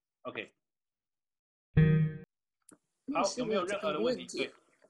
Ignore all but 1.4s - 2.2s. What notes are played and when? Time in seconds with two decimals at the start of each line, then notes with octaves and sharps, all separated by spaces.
1.77 D#3 F#3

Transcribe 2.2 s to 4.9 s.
好，有没有任何的问题？